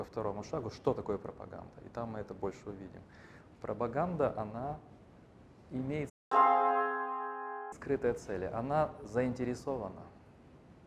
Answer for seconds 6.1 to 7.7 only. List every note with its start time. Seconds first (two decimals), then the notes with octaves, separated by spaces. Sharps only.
6.31 C4 G#4 F5 C6